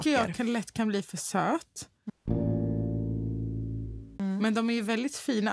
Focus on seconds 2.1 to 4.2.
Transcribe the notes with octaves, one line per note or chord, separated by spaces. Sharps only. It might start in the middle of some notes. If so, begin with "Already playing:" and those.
A1 A#2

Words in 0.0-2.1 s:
tycker jag kan, lätt kan bli för söt.